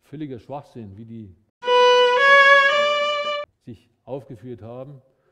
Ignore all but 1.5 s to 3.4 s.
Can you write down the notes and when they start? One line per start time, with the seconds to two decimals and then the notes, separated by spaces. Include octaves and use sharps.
1.65 B4
2.19 C#5
2.72 D5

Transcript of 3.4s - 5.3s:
sich aufgeführt haben.